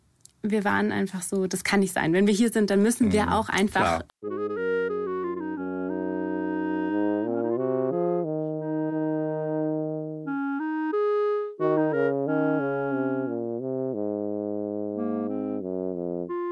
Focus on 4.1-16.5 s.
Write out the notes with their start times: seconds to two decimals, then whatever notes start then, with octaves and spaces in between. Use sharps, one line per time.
4.23 G#2 G#4
4.30 F#4
4.37 G#4
4.49 G#4
4.57 F#2 A#4
4.89 G#4
5.07 F#4
5.24 F4
5.36 F4
5.40 D#4
5.57 F#2 C#4
5.90 D#4
6.91 G#2
7.24 A#2 C4
7.35 C#4
7.43 D#4
7.50 F4
7.58 C3 F#4
7.91 F3 G#4
8.24 D#3
8.58 D#4
8.92 D#3
10.26 C#4
10.59 D#4
10.93 G#4
11.60 D#3 F#4
11.77 D#4
11.93 C#3 A#4
12.27 D#3 C#4
12.60 C#3
12.93 C3
13.27 A#2
13.60 C3
13.94 G#2
14.94 A#3
15.29 C4
15.61 F#2
15.95 F2
16.28 F4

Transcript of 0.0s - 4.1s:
wir waren einfach so, das kann nicht sein. Wenn wir hier sind, dann müssen wir auch einfach klar.